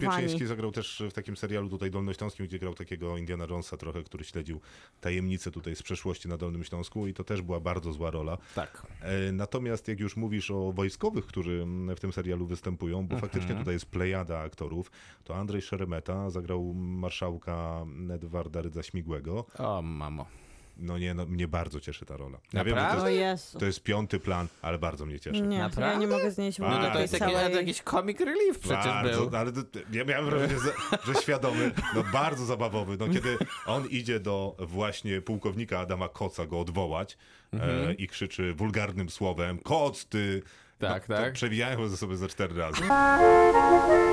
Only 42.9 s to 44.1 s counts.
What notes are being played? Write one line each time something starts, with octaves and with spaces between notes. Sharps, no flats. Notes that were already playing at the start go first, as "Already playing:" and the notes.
Already playing: C#4
F4 A4
C#4 A#4 A#5
F4 F5
D#4 F4 A4 D#5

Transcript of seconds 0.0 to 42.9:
Pieczyński zagrał też w takim serialu tutaj Dolnośląskim, gdzie grał takiego Indiana Jonesa trochę, który śledził tajemnice tutaj z przeszłości na Dolnym Śląsku i to też była bardzo zła rola. Tak. E, Natomiast jak już mówisz o wojskowych, którzy w tym serialu występują, Mhm. bo faktycznie tutaj jest plejada aktorów, to Andrzej Szeremeta zagrał marszałka Edwarda Rydza Śmigłego. O, mamo. No nie, no, mnie bardzo cieszy ta rola. Ja Naprawdę? wiem, to jest, to jest piąty plan, ale bardzo mnie cieszy. Nie, ja Naprawdę? nie mogę znieść No No to, to jest całej... to jakiś comic relief przecież bardzo, był. ale to, ja miałem wrażenie, że, że świadomy, no bardzo zabawowy. No, kiedy on idzie do właśnie pułkownika Adama Koca go odwołać e, i krzyczy wulgarnym słowem Koc, ty! Tak, no, tak. To przewijają ze sobie ze cztery razy.